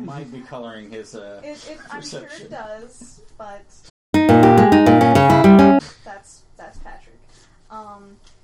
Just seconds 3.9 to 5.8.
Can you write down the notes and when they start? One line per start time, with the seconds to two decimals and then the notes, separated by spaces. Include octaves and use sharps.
4.14 D#4
4.29 A#2
4.43 G4
4.58 G#3
4.72 D#4
4.86 A#2
5.01 C#4
5.15 C#3
5.30 E4
5.44 G3
5.59 C#4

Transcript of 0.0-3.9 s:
might be coloring his. Uh, it, it, I'm sure Perception. it does, but